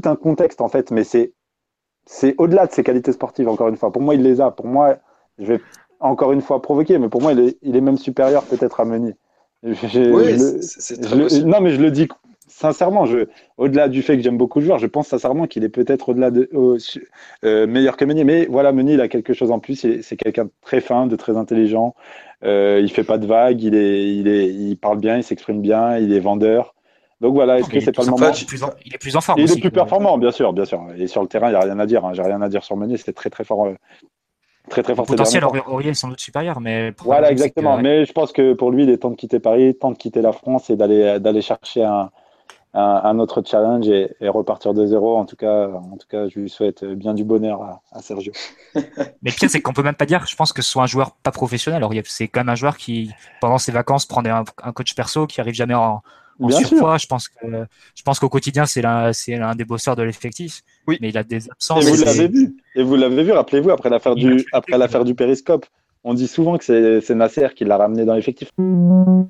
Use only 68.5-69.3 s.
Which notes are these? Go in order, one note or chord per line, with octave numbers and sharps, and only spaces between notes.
F#3
F3
F#3
F#3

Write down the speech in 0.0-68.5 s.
un contexte en fait, mais c'est, c'est au-delà de ses qualités sportives. Encore une fois, pour moi, il les a. Pour moi, je vais encore une fois provoqué, mais pour moi, il est, il est même supérieur peut-être à Meunier. Oui, c'est Non, mais je le dis sincèrement. Je, au-delà du fait que j'aime beaucoup le joueur, je pense sincèrement qu'il est peut-être au-delà de euh, meilleur que Meunier. Mais voilà, Meunier, il a quelque chose en plus. C'est quelqu'un de très fin, de très intelligent. Euh, il fait pas de vagues. Il est, il est, il parle bien, il s'exprime bien, il est vendeur. Donc voilà, est-ce que c'est pas le moment Il est plus en forme. Il est plus performant, bien sûr, bien sûr. Et sur le terrain, il n'y a rien à dire. Hein. J'ai rien à dire sur Meunier. C'était très très fort euh, très très fort. Le potentiel Aurier est sans doute supérieur, mais voilà exactement. Mais je pense que pour lui, il est temps de quitter Paris, temps de quitter la France et d'aller d'aller chercher un, un, autre challenge et, repartir de zéro. En tout cas, en tout cas, je lui souhaite bien du bonheur à, Sergio. mais le pire, c'est qu'on peut même pas dire. Je pense que ce soit un joueur pas professionnel. Aurier, c'est quand même un joueur qui, pendant ses vacances, prend un, un coach perso, qui arrive jamais en, surpoids. Je pense que je pense qu'au quotidien c'est l'un c'est l'un des bosseurs de l'effectif. Oui. Mais il a des absences. Et vous l'avez vu. Et vous l'avez vu. Rappelez-vous après l'affaire du après l'affaire du périscope. On dit souvent que c'est Nasser qui l'a ramené dans l'effectif.